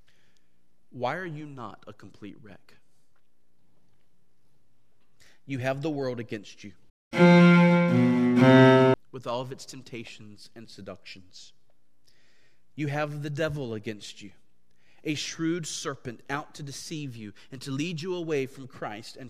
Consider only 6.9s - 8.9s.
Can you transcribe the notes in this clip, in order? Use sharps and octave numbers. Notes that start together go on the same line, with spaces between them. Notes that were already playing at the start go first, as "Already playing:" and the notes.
F3
B2
C3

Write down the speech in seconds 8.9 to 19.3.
with all of its temptations and seductions. You have the devil against you, a shrewd serpent out to deceive you and to lead you away from Christ and